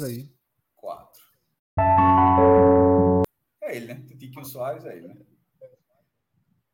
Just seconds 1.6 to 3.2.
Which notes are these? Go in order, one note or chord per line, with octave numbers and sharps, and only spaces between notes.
F#2 E5 A5
F#2 A5 C#6
F#2 F#5 B5
F#2 A4 C#5
F#2
F#2
F#3